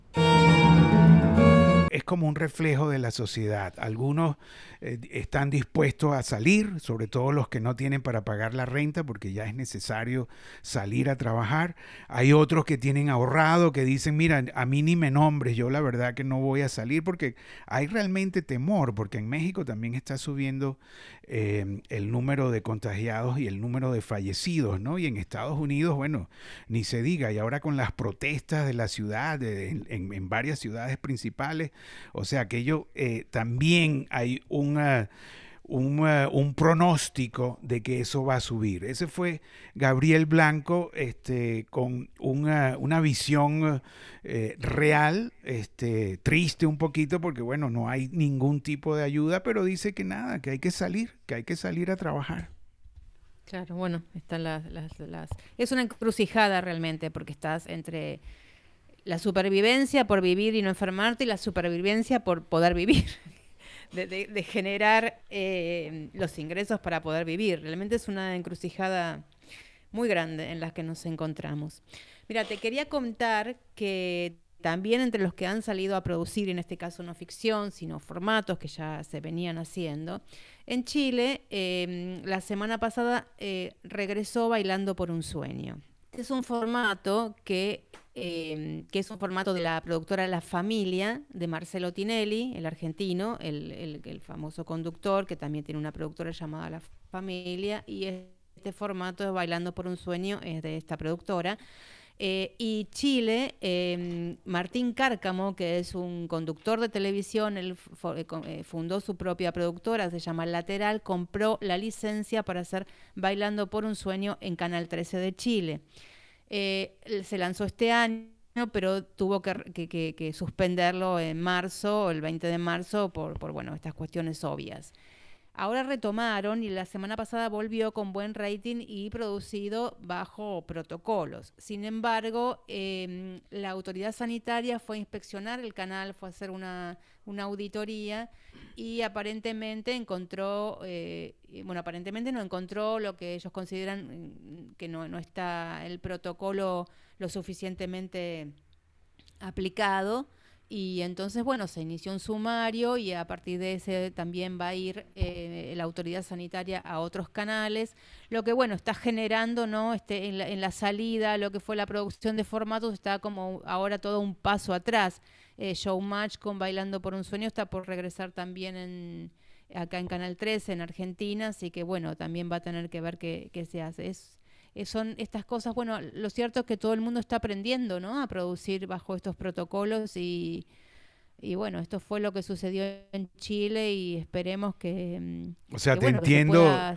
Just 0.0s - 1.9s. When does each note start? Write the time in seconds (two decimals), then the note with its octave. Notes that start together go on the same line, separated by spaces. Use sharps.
0.17 E3 A#4
0.32 D2
0.47 E3
0.62 D2
0.77 E3
0.92 A3
1.07 E2
1.22 E2
1.37 A#3 C#5
1.52 A#3
1.68 F3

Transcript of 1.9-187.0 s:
como un reflejo de la sociedad. Algunos eh, están dispuestos a salir, sobre todo los que no tienen para pagar la renta, porque ya es necesario salir a trabajar. Hay otros que tienen ahorrado, que dicen, mira, a mí ni me nombres, yo la verdad que no voy a salir, porque hay realmente temor, porque en México también está subiendo eh, el número de contagiados y el número de fallecidos, ¿no? Y en Estados Unidos, bueno, ni se diga, y ahora con las protestas de la ciudad, en, varias ciudades principales, o sea, que ello eh, también hay una... Un, pronóstico de que eso va a subir. Ese fue Gabriel Blanco este, con una, una visión eh, real, este, triste un poquito porque bueno, no hay ningún tipo de ayuda, pero dice que nada, que hay que salir, que hay que salir a trabajar. Claro, bueno, están las, las, Es una encrucijada realmente, porque estás entre la supervivencia por vivir y no enfermarte y la supervivencia por poder vivir. De, generar eh, los ingresos para poder vivir. Realmente es una encrucijada muy grande en la que nos encontramos. Mira, te quería contar que también entre los que han salido a producir, en este caso no ficción, sino formatos que ya se venían haciendo, en Chile em, la semana pasada eh, regresó Bailando por un Sueño. Es un formato que, em, que, es un formato de la productora La Familia, de Marcelo Tinelli, el argentino, el, el famoso conductor, que también tiene una productora llamada La Familia, y este formato de Bailando por un Sueño es de esta productora. Eh, y Chile, em, Martín Cárcamo, que es un conductor de televisión, él eh, eh, fundó su propia productora, se llama Lateral, compró la licencia para hacer Bailando por un Sueño en Canal 13 de Chile. se lanzó este año pero tuvo que, suspenderlo en marzo, el 20 de marzo, por, por bueno, estas cuestiones obvias. Ahora retomaron y la semana pasada volvió con buen rating y producido bajo protocolos. Sin embargo, em, la autoridad sanitaria fue a inspeccionar el canal, fue a hacer una, auditoría y aparentemente encontró, eh, bueno, aparentemente no encontró lo que ellos consideran mm, que no, no está el protocolo lo suficientemente aplicado y entonces, bueno, se inició un sumario y a partir de ese también va a ir eh, la autoridad sanitaria a otros canales, lo que, bueno, está generando, ¿no? Este, en, la, en la salida, lo que fue la producción de formatos, está como ahora todo un paso atrás. Eh, Showmatch con Bailando por un Sueño está por regresar también en, acá en Canal 13, en Argentina, así que, bueno, también va a tener que ver qué, qué se hace. Es, eh, son estas cosas, bueno, lo cierto es que todo el mundo está aprendiendo, ¿no? A producir bajo estos protocolos y, y bueno, esto fue lo que sucedió en Chile y esperemos que... Mm, o sea, te entiendo...